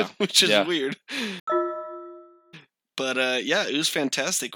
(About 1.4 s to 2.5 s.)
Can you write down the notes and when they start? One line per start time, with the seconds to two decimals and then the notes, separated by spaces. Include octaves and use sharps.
1.47 F4 D#5 E6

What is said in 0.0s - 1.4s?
good. which is Yeah. weird.